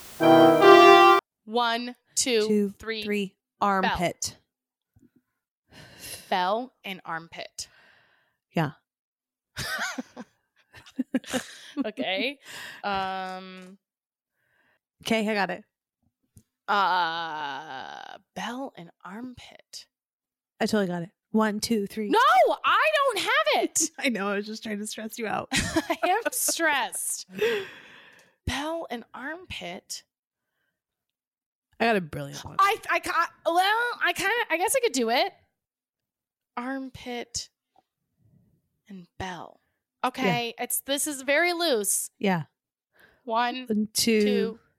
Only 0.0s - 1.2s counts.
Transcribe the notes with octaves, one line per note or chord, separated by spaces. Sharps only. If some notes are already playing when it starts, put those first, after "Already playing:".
B2 D#3 E4 G5
F4 G4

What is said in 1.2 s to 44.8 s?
One, two, Two, three. three. Armpit. Bell and armpit. Yeah. Okay. um. Okay, I got it. Uh. Bell and armpit. I totally got it. One, two, three. No, I don't have it. I know. I was just trying to stress you out. I am stressed. Bell and armpit. I got a brilliant one. I I well, I kind of I guess I could do it. Armpit and bell. Okay, it's this is very loose. yeah. One, One, two, two,